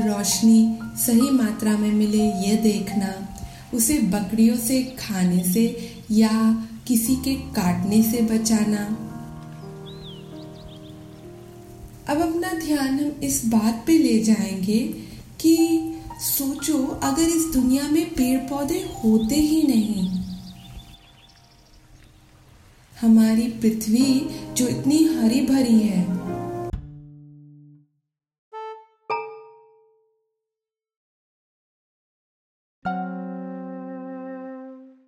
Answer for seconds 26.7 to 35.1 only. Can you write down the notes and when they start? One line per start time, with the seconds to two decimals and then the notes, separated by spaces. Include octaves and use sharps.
26.73 D3
28.53 A4
29.10 A4 G#5 A#5
32.85 F#3 C4 F#5 F6